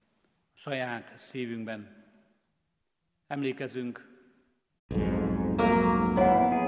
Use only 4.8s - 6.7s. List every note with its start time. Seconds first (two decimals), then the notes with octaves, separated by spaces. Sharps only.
4.91 B1 F2 G#2
5.58 F#3 A#3 A#4
6.17 B3 E4 C#5 F#5
6.52 G#4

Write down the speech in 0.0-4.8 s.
a saját szívünkben. Emlékezünk